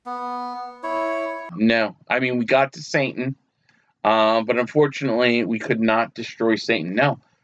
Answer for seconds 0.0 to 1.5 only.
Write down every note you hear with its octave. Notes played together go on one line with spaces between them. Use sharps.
B3
E4 C#5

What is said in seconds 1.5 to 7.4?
No, I mean we got to Satan, uh, but unfortunately we could not destroy Satan. No,